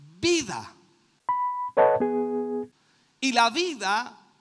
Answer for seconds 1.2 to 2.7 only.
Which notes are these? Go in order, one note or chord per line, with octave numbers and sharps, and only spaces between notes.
B5
A4 B4 C#5 D#5 F#5 A5
B3 G#4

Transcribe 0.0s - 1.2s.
vida